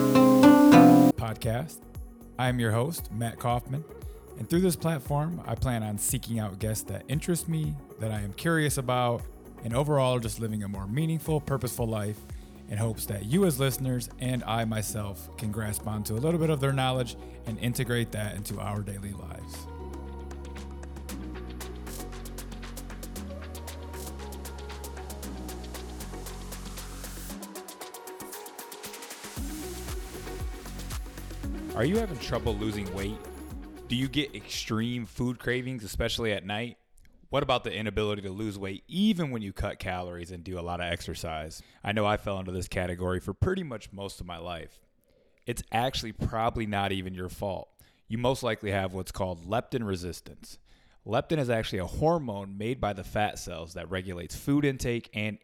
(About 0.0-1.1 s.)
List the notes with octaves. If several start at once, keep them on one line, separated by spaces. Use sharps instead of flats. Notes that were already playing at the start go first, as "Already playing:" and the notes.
Already playing: C3 G#3 D4
C4
D4
C3 F3 B3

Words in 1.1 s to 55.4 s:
podcast. I am your host, Matt Kaufman, and through this platform, I plan on seeking out guests that interest me, that I am curious about, and overall just living a more meaningful, purposeful life in hopes that you, as listeners, and I myself can grasp onto a little bit of their knowledge and integrate that into our daily lives. Are you having trouble losing weight? Do you get extreme food cravings, especially at night? What about the inability to lose weight even when you cut calories and do a lot of exercise? I know I fell into this category for pretty much most of my life. It's actually probably not even your fault. You most likely have what's called leptin resistance. Leptin is actually a hormone made by the fat cells that regulates food intake and